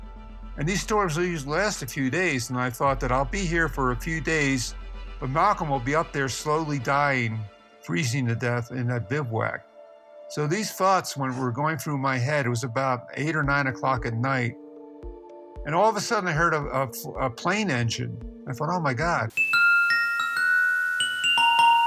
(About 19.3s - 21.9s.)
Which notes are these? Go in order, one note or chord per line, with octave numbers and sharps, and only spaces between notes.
E7
F6
A#6
E6
F#6
F#7
F7
A#5
A#5